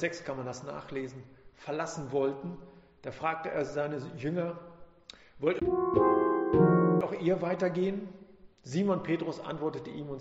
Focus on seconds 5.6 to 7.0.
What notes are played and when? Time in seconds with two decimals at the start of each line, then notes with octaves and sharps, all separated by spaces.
5.62 F4 F#4
5.94 E4 G4 G#4 C5
6.53 D#3 F3 F#3 D#4 F#4 A#4